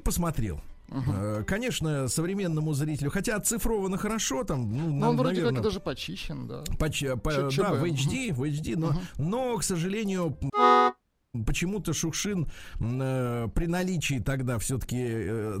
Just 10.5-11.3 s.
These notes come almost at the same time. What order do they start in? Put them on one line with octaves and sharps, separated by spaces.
G#4 B3 F#4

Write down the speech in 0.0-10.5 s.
посмотрел. Э, Конечно, современному зрителю, хотя оцифровано хорошо, там, ну, Но на- он вроде наверное, как даже почищен, да. Поч- по- ЧЧБ. да, в HD, в HD, но, но, к сожалению,